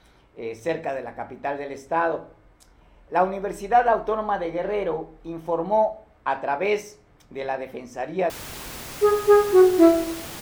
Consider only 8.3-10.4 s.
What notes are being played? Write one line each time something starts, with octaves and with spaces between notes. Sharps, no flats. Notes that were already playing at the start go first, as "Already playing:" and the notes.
G#4
G#4
F#4
E4